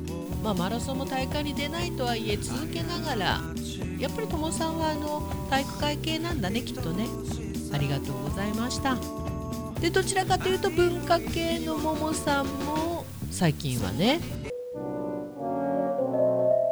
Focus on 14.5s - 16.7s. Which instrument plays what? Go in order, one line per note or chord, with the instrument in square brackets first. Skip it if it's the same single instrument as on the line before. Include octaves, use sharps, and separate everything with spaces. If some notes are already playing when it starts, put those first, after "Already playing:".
Already playing: [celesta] B4
[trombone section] C2 A#2 F#3 B3 D4
F#2 D3 F#3 A#3 C#4
[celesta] D5
C#5
[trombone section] B2 F#3 A3 C4 [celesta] C5
[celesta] D#5
D5
D#5
E5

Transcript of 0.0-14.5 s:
まあマラソンも大会に出ないとはいえ続けながらやっぱりともさんはあの体育会系なんだねきっとね。ありがとうございました。でどちらかというと文化系のももさんも最近はね